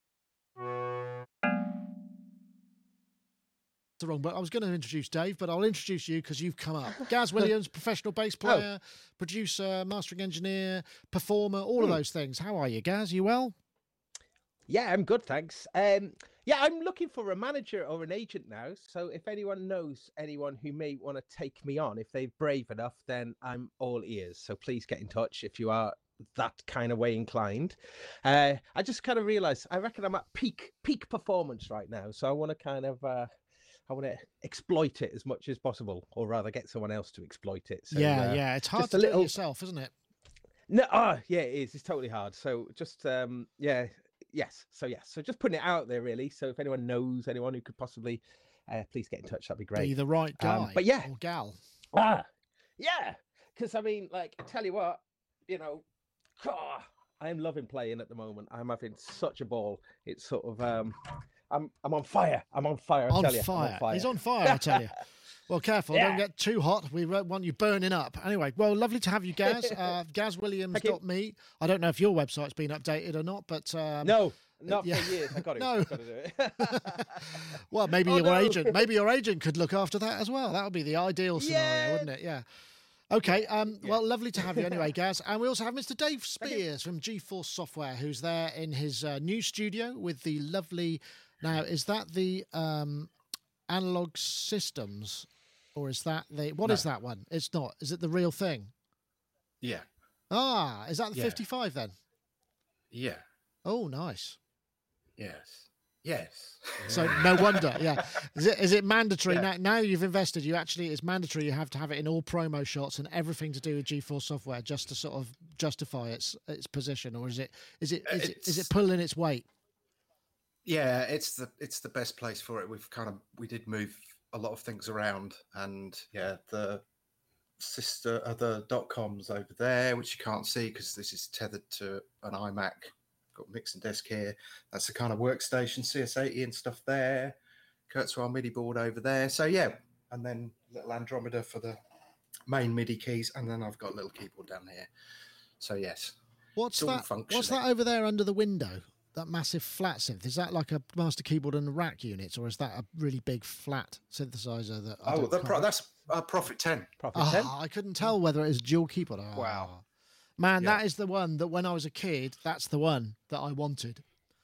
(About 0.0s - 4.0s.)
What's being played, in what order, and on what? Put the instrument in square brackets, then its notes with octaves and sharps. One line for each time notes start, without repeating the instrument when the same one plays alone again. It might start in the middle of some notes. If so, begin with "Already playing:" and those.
[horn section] B2 [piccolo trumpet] F#4
[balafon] F#3 G#3 A#3 B3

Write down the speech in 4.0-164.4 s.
the wrong button i was going to introduce dave but i'll introduce you because you've come up gaz williams professional bass oh. player oh. producer mastering engineer performer all mm. of hmm. those things how are you gaz you well yeah i'm good thanks um, yeah, I'm looking for a manager or an agent now. So if anyone knows anyone who may want to take me on, if they're brave enough, then I'm all ears. So please get in touch if you are that kind of way inclined. Uh, I just kind of realized I reckon I'm at peak peak performance right now, so I want to kind of uh, I want to exploit it as much as possible, or rather get someone else to exploit it. So, yeah, uh, yeah, it's hard to do little- it yourself, isn't it? No, oh, yeah, it is. It's totally hard. So just um, yeah, yes. So yes. So just putting it out there, really. So if anyone knows anyone who could possibly, uh, please get in touch. That'd be great. Be the right Um, guy, but yeah. or gal. Ah, yeah. Because I mean, like, I tell you what, you know, ah, I'm loving playing at the moment. I'm having such a ball. It's sort of um, I'm I'm on fire. I'm on fire. I On tell you, fire. I'm on He's on fire, I tell you. Well, careful, Yeah. don't get too hot. We want you burning up. Anyway, well, lovely to have you, Gaz. Uh, GazWilliams.me. I don't know if your website's been updated or not, but um, No, not yeah. for years. I got it. No. Got to do it. well, maybe Oh, your no. agent, maybe your agent could look after that as well. That would be the ideal scenario, Yeah. wouldn't it? Yeah. Okay. Um, Well, lovely to have you anyway, Gaz. And we also have Mr. Dave Spiers from GForce Software, who's there in his uh, new studio with the lovely. Now, is that the um, analog systems, or is that the what is No. that one? It's not. Is it the real thing? Yeah. Ah, is that the Yeah. 55 then? Yeah. Oh, nice. Yes. Yes. So no wonder, yeah. Is it is it mandatory Yeah. now? Now you've invested, you actually it's mandatory. You have to have it in all promo shots and everything to do with GForce software just to sort of justify its its position, or is it is it is, it, is it pulling its weight? Yeah, it's the it's the best place for it. We've kind of we did move a lot of things around, and yeah, the sister uh, other dot coms over there, which you can't see because this is tethered to an iMac. Got mixing desk here. That's the kind of workstation, CS80 and stuff there. Kurzweil MIDI board over there. So yeah, and then little Andromeda for the main MIDI keys, and then I've got a little keyboard down here. So yes, What's that? What's that over there under the window? That massive flat synth is that like a master keyboard and rack unit, or is that a really big flat synthesizer? That I oh, don't the pro- that's uh, Prophet Ten. Prophet 10. Ah, I couldn't tell whether it was dual keyboard. Ah. Wow. man, Yeah. that is the one that when I was a kid, that's the one that I wanted.